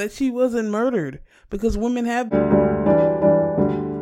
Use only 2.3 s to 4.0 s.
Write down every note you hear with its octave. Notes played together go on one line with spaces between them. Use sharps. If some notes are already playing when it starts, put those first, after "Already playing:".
Already playing: D2 D3 G3
D2 D3 G3
E3 G3 D4
E3 G3 D4
D2 D3 G3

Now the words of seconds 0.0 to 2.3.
that she wasn't murdered because women have